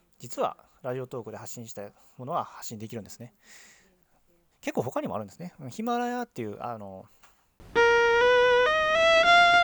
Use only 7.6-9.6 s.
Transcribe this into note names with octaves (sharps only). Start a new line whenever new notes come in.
A#4
B4
D#5
E5
F5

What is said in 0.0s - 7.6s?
実はラジオトークで発信したものは発信できるんですね。結構他にもあるんですね。ヒマラヤっていうあの